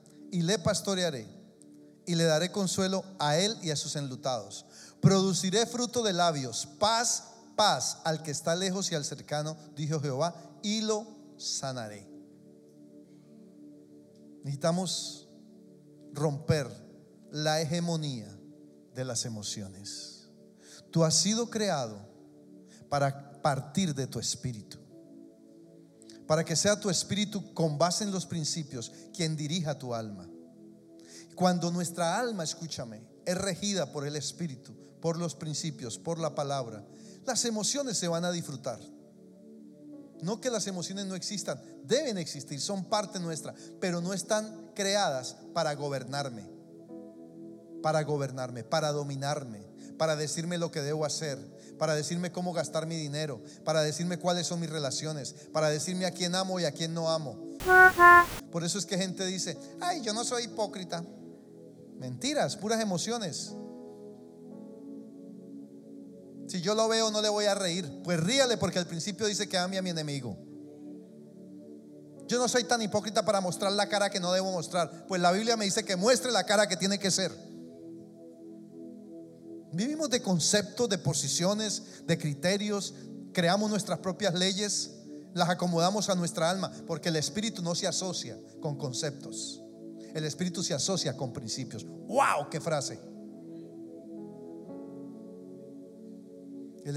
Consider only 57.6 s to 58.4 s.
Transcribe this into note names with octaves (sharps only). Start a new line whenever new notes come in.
F#4
F4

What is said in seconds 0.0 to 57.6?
y le pastorearé y le daré consuelo a él y a sus enlutados. Produciré fruto de labios, paz, paz al que está lejos y al cercano, dijo Jehová, y lo sanaré. Necesitamos romper la hegemonía de las emociones. Tú has sido creado para partir de tu espíritu. Para que sea tu espíritu con base en los principios quien dirija tu alma. Cuando nuestra alma, escúchame, es regida por el espíritu, por los principios, por la palabra, las emociones se van a disfrutar. No que las emociones no existan, deben existir, son parte nuestra, pero no están creadas para gobernarme para gobernarme, para dominarme, para decirme lo que debo hacer, para decirme cómo gastar mi dinero, para decirme cuáles son mis relaciones, para decirme a quién amo y a quién no amo.